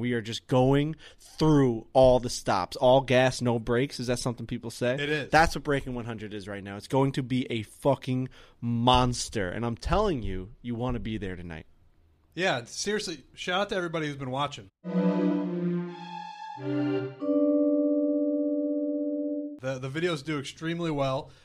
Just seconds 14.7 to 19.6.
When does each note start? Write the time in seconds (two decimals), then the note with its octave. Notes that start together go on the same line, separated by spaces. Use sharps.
14.82 F3 F#3 D4 E4 B4 D#5
15.40 F3
15.83 G#5 A5
16.54 C3 D4 G4 F6
17.20 C#4 D4 B4 D5